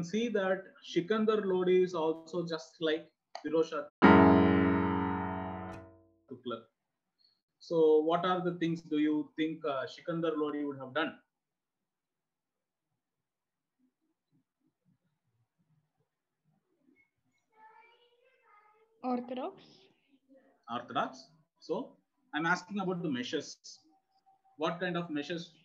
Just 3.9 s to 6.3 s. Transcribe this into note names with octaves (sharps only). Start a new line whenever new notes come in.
A1 F#2 G#3 E4 F6